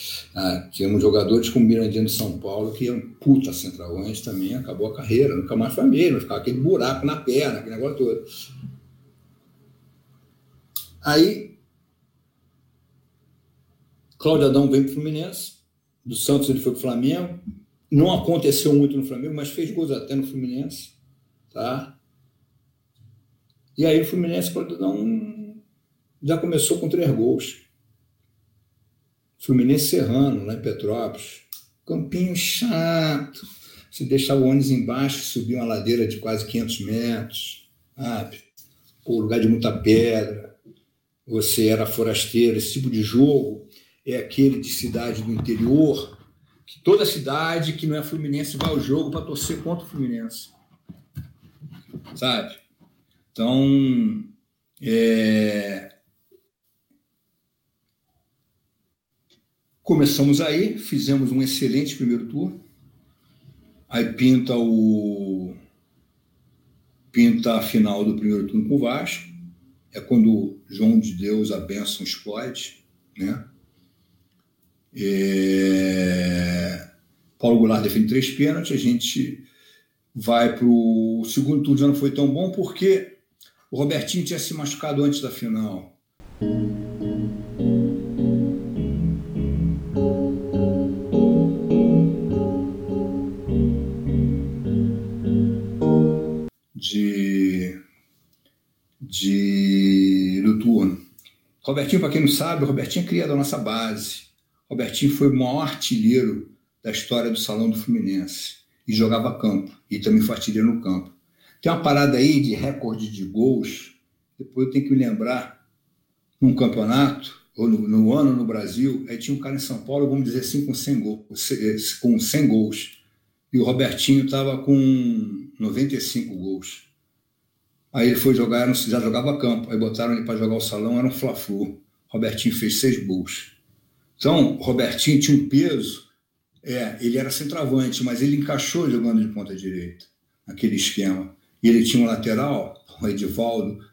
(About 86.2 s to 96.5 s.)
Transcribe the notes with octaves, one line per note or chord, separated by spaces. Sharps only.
A#2 G#3 D#4
A#2 G#3 D#4
B2 G3 A#3 C#4
B2 G3 A#3 C#4
C#2 C#3 E3 G#3
C#2 C#3 E3 G#3
G2 G3 C#4 G#4
G2 G3 C#4 G#4
E3 G3 A#3 C#4 G#4
E3 G3 A#3 C#4 G#4
G2 G3 C#4 G#4
G2 G3 C#4 G#4
C#2 C#3 G3 A#3
C#2 C#3 G3 A#3
G#2 G3 A#3
G#2 G3 A#3
D#3 A#3 D#4 G4 A#4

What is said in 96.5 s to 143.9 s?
de, de do turno. Robertinho, para quem não sabe, o Robertinho é criado da nossa base. Robertinho foi o maior artilheiro da história do Salão do Fluminense e jogava campo, e também foi artilheiro no campo. Tem uma parada aí de recorde de gols, depois eu tenho que me lembrar, num campeonato, ou no, no ano no Brasil, aí tinha um cara em São Paulo, vamos dizer assim, com 100 gols, com 100 gols e o Robertinho estava com 95 gols. Aí ele foi jogar, já jogava campo, aí botaram ele para jogar o salão, era um Fla-Flu. Robertinho fez seis gols. Então, Robertinho tinha um peso é, ele era centroavante, mas ele encaixou jogando de ponta direita, naquele esquema. E ele tinha um lateral, o Edivaldo,